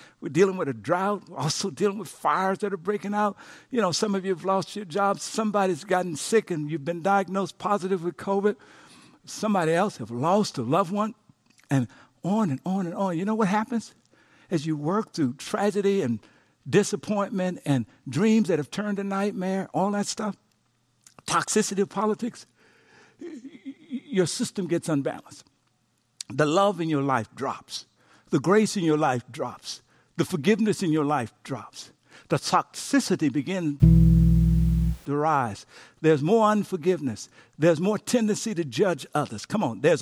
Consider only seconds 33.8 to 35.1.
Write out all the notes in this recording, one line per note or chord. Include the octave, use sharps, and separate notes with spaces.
B1 E3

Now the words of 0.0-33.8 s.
we're dealing with a drought, also dealing with fires that are breaking out. You know, some of you have lost your jobs, somebody's gotten sick and you've been diagnosed positive with COVID. Somebody else have lost a loved one, and on and on and on. You know what happens? As you work through tragedy and disappointment and dreams that have turned to nightmare, all that stuff, toxicity of politics, your system gets unbalanced the love in your life drops, the grace in your life drops, the forgiveness in your life drops. The toxicity begins